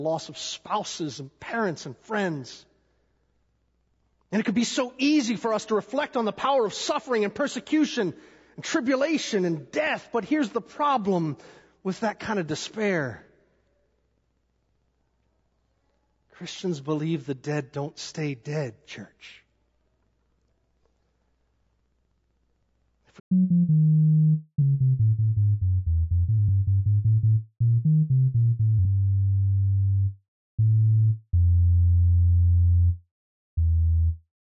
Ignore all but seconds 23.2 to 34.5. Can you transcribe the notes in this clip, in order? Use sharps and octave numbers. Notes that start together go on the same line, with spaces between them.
F#3
F3
D#3
D3
C#3
C3
A2
A2
G#2
F#2
E2
F2
A2
G#2
G2
G2
G#2
A2
A2
A#2
D#3
C3
A#2
A2
F#2
G2
A2
F2
E2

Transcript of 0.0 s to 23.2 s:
loss of spouses and parents and friends. And it could be so easy for us to reflect on the power of suffering and persecution and tribulation and death, but here's the problem with that kind of despair. Christians believe the dead don't stay dead, church. If